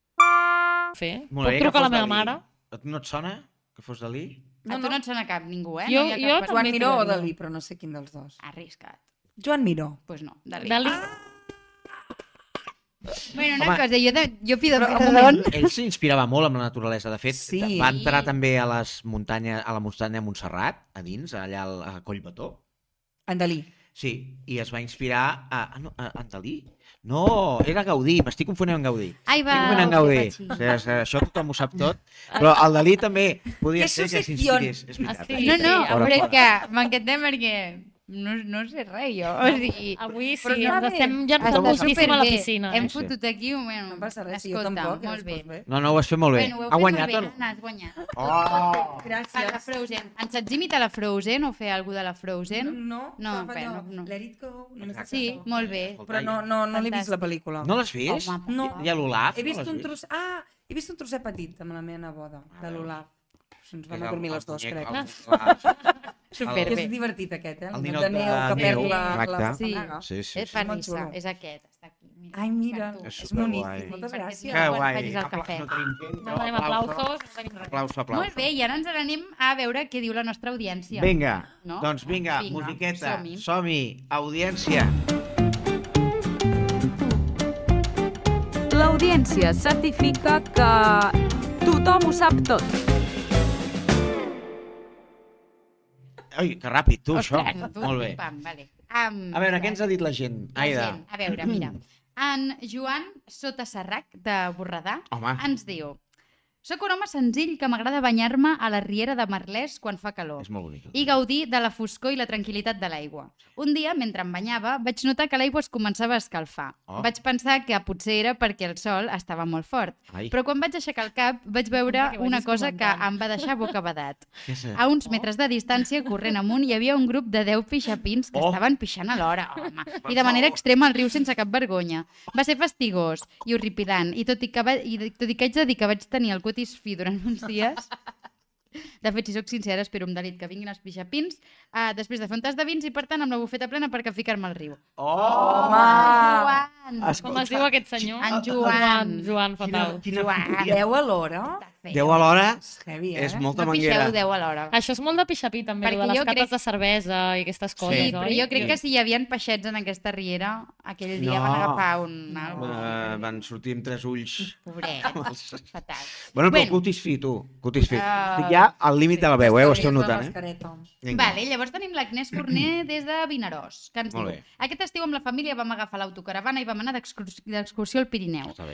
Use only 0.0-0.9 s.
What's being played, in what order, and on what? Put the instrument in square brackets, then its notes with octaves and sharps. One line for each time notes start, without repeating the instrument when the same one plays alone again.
[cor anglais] F4 [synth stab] D6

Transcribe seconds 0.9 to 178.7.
fer. Puc Molaria que trucar a la fos meva mare? A tu no et sona que fos Dalí? A tu no et sona cap ningú, eh? Jo- no jo cap Joan Miró o. Dalí, però no sé quin dels dos. Arriscat. Joan Miró. Doncs pues no, Dalí. Dalí. Bueno, una Home. cosa, jo, de, jo pido Però, un perdón. Ell s'inspirava molt amb la naturalesa. De fet, Sí. va entrar també a les muntanyes, a la muntanya Montserrat, a dins, allà al- a Collbató. En Dalí. Sí, i es va inspirar a... Ah, no, a, a Dalí? No, era Gaudí, m'estic confonent amb Gaudí. Ai, Estic va. confonent amb Gaudí. que O sigui, és- això tothom ho sap tot, però el Dalí també podia Que ser que s'inspirés. Ah, sí. No, no, Sí, però fora, és que m'encantem perquè no, no sé res, jo. O sigui, Avui sí, ens bé. estem llançant moltíssim a la superbé. piscina. Hem Eh? Sí. fotut aquí, bueno, No passa res, si jo escolta, tampoc. molt bé. bé. No, no, ho has fet molt bé. Bueno, ho heu ha fet guanyat molt bé, no? Anna, has guanyat. Oh! A la Gràcies. Frozen. Ens saps imitar la Frozen o fer alguna de la Frozen? No, No, però allò, no, no. Let it go. només Exacte. Sí, això. molt bé. Escolta, Però no, no, no l'he vist la pel·lícula. No l'has vist? Home, No. I a l'Olaf? He vist no un tros... Ah, he vist un trosset petit amb la meva neboda, de l'Olaf. Ens vam dormir les dues, crec. Superbé. És divertit aquest, eh? El El ninot de neu que perd neu, la, la exacte. Sí. pastanaga. Sí, sí, És sí. fa molt risa, xulo. és aquest. Està aquí. Ai, mira, Per tu. És és boníssim. Moltes gràcies. Que guai. el cafè. No tenim gent, No però tenim aplausos, no tenim res. Aplauso, aplauso. Molt bé, i ara ens n'anem a veure què diu la nostra audiència. Vinga, No? doncs vinga, Vinga, musiqueta, som-hi. som-hi, audiència. L'audiència certifica que tothom ho sap tot. Ai, que ràpid, tu, això. Ostres, tu, Molt bé. Pam, vale. Um, A veure, què ens ha dit la gent? La Aida. gent, a veure, mira. En Joan Sota Serrac, de Borredà, Home, ens diu Soc un home senzill que m'agrada banyar-me a la riera de Merlès quan fa calor és molt bonic. i gaudir de la foscor i la tranquil·litat de l'aigua. Un dia, mentre em banyava, vaig notar que l'aigua es començava a escalfar. Oh. Vaig pensar que potser era perquè el sol estava molt fort. Ai, Però quan vaig aixecar el cap, vaig veure Home, que vagis una cosa que comentant. em va deixar bocabadat. A uns metres de distància, corrent amunt, hi havia un grup de 10 pixapins que Oh. estaven pixant alhora, home, i de manera extrema al riu sense cap vergonya. Va ser fastigós i horripilant, i tot i que, va, i tot i que haig de dir que vaig tenir el cutis fi durant uns dies, de fet, si sóc sincera, espero amb delit que vinguin els pixapins uh, després de fer un tas de vins i, per tant, amb la bufeta plena per ficar-me al riu. Oh! Joan! Com es diu aquest senyor? En Joan. Joan, Joan fatal. Quina, Joan. quina... Deu a l'hora? Deu a l'hora És heavy, eh? és molta No manguera. pixeu 10 a l'hora. Això és molt de pixapí, també, Perquè de les jo cates crec- de cervesa i aquestes coses, Sí, Sí, però oi? jo crec que si hi havia peixets en aquesta riera, aquell dia No. van agafar un... algo. Uh, van sortir amb tres ulls. Pobret, fatal. Bueno, però Bueno. cutis fi, tu. Cutis fi. Ah, Estic ja al límit de la veu, eh? Ho esteu notant, eh? Vale, llavors tenim l'Agnès Forner des de Vinaròs, que ens Molt diu bé. Aquest estiu amb la família vam agafar l'autocaravana i vam anar d'excurs- d'excursió al Pirineu.